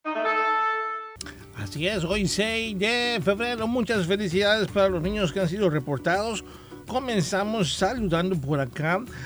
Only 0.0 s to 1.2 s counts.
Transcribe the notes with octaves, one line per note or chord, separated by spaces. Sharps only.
D#4
A3
A4